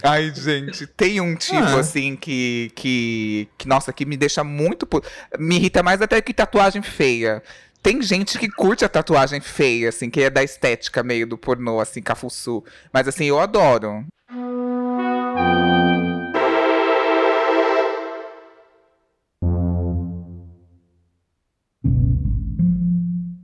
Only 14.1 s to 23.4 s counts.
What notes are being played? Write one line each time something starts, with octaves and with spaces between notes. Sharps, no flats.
B3
F#4
F2 G5
E4 G4 A4 A#4 C5 E5
F2
F#1 C#2 B2 C#4
G#1
F3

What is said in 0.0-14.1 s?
Ai, gente, tem um tipo Ah. assim que, que, que, nossa, que me deixa muito. Me irrita mais até que tatuagem feia. Tem gente que curte a tatuagem feia, assim, que é da estética meio do pornô, assim, cafuçu. Mas, assim, eu adoro.